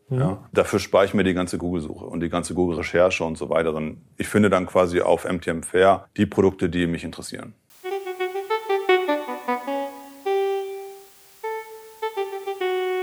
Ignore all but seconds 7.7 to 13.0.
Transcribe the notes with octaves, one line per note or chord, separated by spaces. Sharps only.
F#4
G4
F#4
F#4
G4
A4
G4
F#4
D4
B3
B3
C#4
G4
A4
A4
G4
G4
G4
F#4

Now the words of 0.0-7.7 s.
Mhm. Ja. Dafür spare ich mir die ganze Google-Suche und die ganze Google-Recherche und so weiter. Ich finde dann quasi auf MTM Fair die Produkte, die mich interessieren.